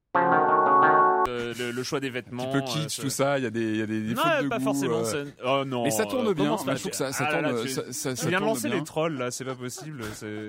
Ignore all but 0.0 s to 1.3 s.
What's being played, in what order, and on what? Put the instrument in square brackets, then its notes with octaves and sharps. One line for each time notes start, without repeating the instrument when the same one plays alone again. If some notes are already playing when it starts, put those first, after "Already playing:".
[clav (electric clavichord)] C#3 F3 [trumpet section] A3 C#4 F#4
[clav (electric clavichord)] D#3
D#3
C#3
D#3